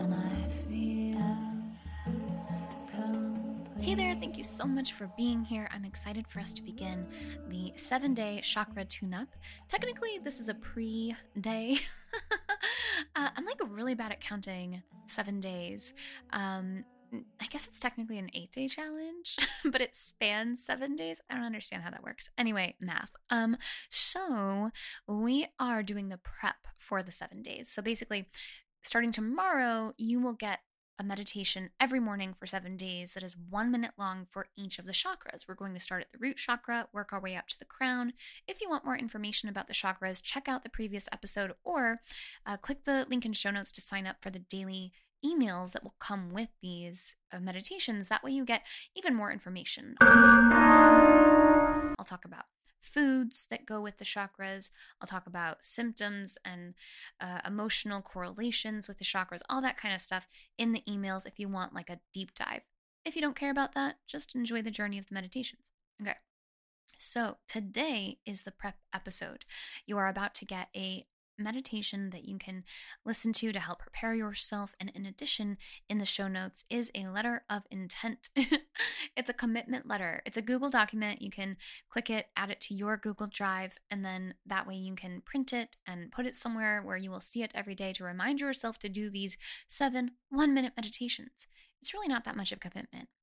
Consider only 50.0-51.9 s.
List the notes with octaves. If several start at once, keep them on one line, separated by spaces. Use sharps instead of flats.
A#3 C#5 D6 F#6 G6
D4 D#4 F4 C#5